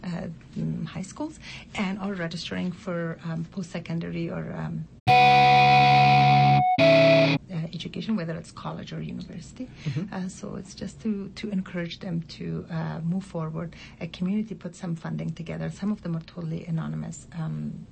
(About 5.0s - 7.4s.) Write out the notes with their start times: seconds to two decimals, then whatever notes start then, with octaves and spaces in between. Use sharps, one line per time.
5.08 C#2 B4 F#5
6.79 D#3 C#4 E5